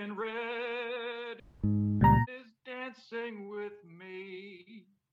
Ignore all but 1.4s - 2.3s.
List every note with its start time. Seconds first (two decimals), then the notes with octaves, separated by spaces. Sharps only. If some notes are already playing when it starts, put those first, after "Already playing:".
1.63 G#2
2.01 C#2 A#2 F3 G3 A#5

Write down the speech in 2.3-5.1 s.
is dancing with me.